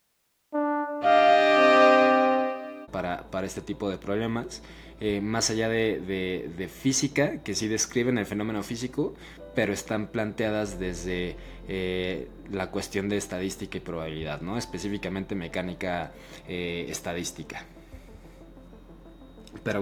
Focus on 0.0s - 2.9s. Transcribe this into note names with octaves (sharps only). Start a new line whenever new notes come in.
D4
D4 G4 D#5 F5
C4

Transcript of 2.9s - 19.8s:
para, este tipo de problemas, eh, más allá de, física, que sí describen el fenómeno físico, pero están planteadas desde eh, la cuestión de estadística y probabilidad, ¿no? específicamente mecánica estadística. Pero